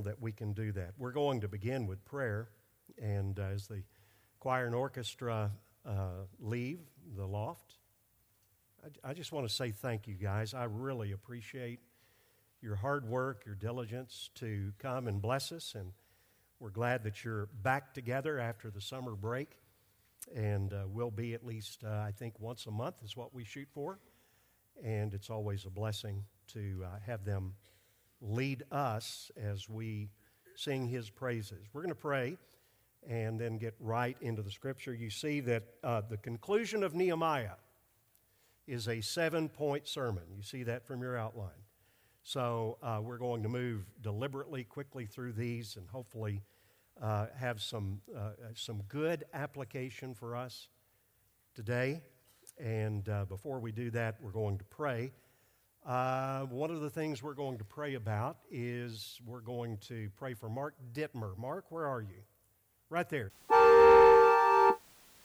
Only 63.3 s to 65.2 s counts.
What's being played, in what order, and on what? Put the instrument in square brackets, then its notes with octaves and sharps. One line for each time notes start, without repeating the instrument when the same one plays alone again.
[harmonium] G4 A#4 A5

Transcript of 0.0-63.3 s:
that we can do that. We're going to begin with prayer, and uh, as the choir and orchestra uh, leave the loft, I, I just want to say thank you guys. I really appreciate your hard work, your diligence to come and bless us. And we're glad that you're back together after the summer break. And uh, we'll be at least, uh, I think, once a month is what we shoot for. And it's always a blessing to uh, have them lead us as we sing his praises. We're going to pray and then get right into the scripture. You see that uh, the conclusion of Nehemiah is a seven point sermon. You see that from your outline. So uh, we're going to move deliberately, quickly through these and hopefully uh, have some, uh, some good application for us today. And uh, before we do that, we're going to pray. Uh, one of the things we're going to pray about is we're going to pray for Mark Dittmer. Mark, where are you? Right there.